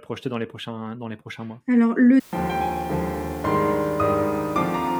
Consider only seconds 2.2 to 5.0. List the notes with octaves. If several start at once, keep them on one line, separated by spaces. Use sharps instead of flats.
D#2 D3 F3 G5
G5
G#5
D#2 D3 F3
G#2 D#3 G3 D4 C6
G#2 D#3 G3 D4 D#6
D3 F3 C4 F4 D6
A#5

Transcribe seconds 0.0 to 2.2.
te projeter dans les prochains, dans les prochains mois Alors, le